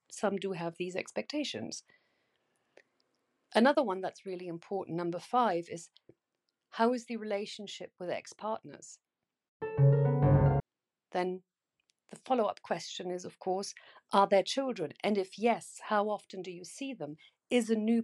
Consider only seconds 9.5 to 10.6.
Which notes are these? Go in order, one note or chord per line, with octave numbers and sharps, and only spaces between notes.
A4
C#3
A#4
B3
G1
C#2
F5